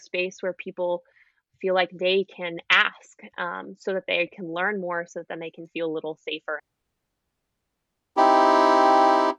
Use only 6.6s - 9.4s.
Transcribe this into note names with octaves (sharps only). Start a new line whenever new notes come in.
C4 D#4 E4 G4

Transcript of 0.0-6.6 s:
space where people feel like they can ask um, so that they can learn more so that then they can feel a little safer